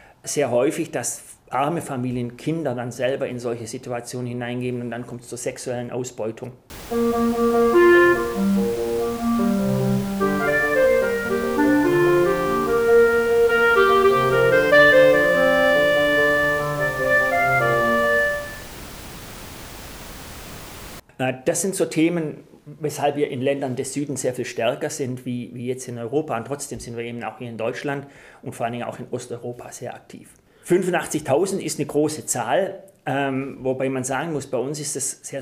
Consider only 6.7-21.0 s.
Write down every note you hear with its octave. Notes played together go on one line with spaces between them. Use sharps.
A#3
A#3
A#3
A#3
A#3 F4
C3
A#3
G3
A#2
A#2
A#3
A#3
G3
C3
G3
G3
D3 G4
D3 F5
D5
D3
C5
A#3
G3 A#4
A#3
G4
C3
D4
C3
D3 F4
F3
D3 G4
A#3
A#3 A#4
A#3
A#3
A#3
A#3 A#4
A#3
G4
A#3
G4
C3
F3 A#4
D3 C5
D3 D5
D3 C5
F3 D5
C4
F3
D3
D3
D3
D3
D3
C3 D5
C3
D5
C3
F5
C3
A#2 D5
A#3
A#3